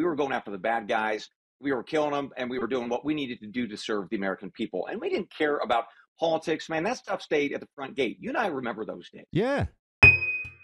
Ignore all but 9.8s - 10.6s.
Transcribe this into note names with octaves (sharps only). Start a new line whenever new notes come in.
D#7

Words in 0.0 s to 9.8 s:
We were going after the bad guys. We were killing them, and we were doing what we needed to do to serve the American people. And we didn't care about politics, man. That stuff stayed at the front gate. You and I remember those days. Yeah.